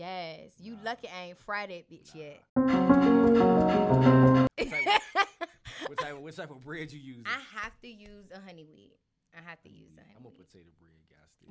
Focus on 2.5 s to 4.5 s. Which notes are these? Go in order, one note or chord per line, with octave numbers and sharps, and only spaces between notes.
C4
F#3
C#4
A#3
A#3
F#3
D#4
G#3
C3
C4
C4